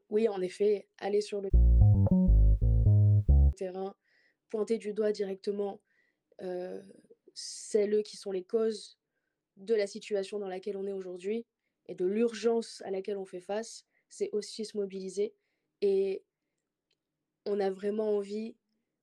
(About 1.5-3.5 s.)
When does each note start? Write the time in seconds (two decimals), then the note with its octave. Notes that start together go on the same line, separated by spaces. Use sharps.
1.53 A#1
1.81 G#2
1.94 G2
2.11 F#3
2.27 G#1
2.61 A1
2.86 G#2
3.28 C#2